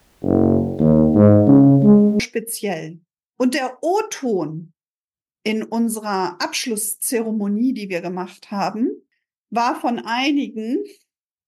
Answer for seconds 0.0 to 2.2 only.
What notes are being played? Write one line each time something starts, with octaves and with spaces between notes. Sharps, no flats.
F#1
D#2
G#2
C#3
G#3